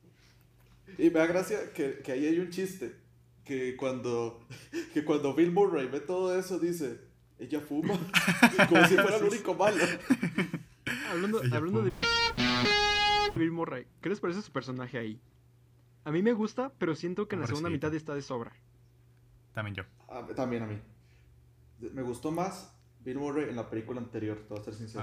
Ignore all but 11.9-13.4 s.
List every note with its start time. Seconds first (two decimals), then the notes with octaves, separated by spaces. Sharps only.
12.03 A#4
12.38 B2
12.65 G#4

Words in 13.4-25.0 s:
Bill Murray, ¿qué les parece su personaje ahí? A mí me gusta, pero siento que en la segunda mitad está de sobra. También yo. A- también a mí. Me gustó más Bill Murray en la película anterior, te voy a ser sincero.